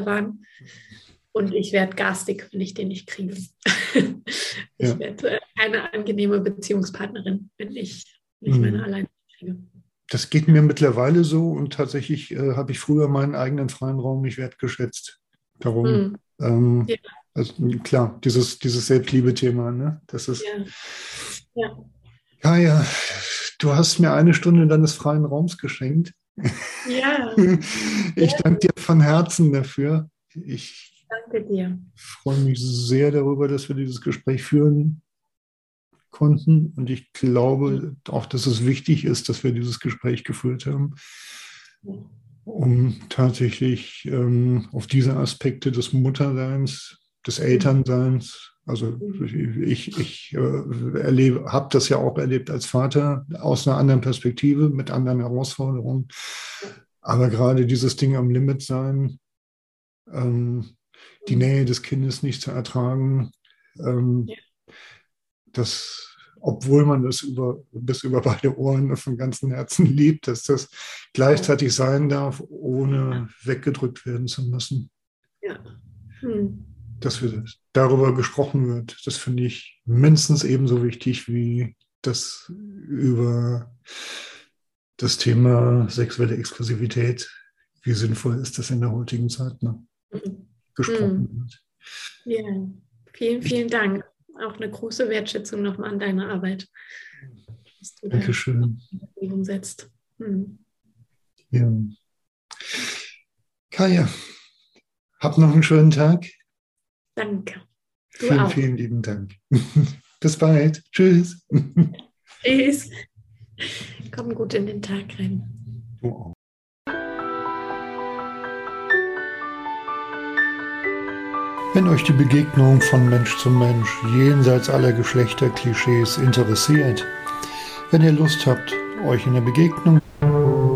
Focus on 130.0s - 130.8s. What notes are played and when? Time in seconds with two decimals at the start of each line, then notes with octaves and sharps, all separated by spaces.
130.22 D3
130.44 C3